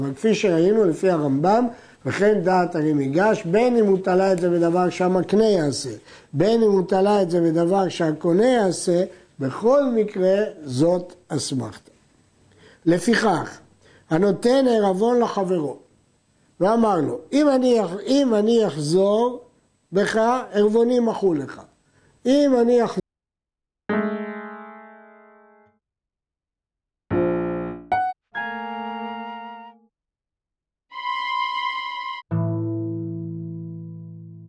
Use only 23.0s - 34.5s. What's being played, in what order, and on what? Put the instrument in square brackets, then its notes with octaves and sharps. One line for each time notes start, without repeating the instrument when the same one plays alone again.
[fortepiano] G#3 A3
[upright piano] A#1 F3
F#5
[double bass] A3 A#3 [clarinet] F5 [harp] G#5 G#6 [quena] A#5
[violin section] B5 C6
[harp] A2 E3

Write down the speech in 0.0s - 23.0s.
אבל כפי שראינו לפי הרמב"ם, וכן דעת אני מיגש, בין אם הוא תלה את זה בדבר שהמקנה יעשה, בין אם הוא תלה את זה בדבר שהקונה יעשה, בכל מקרה זאת אסמכתה. לפיכך, הנותן ערבון לחברו, ואמר לו, אם אני, אם אני אחזור בך, ערבוני מחו לך. אם אני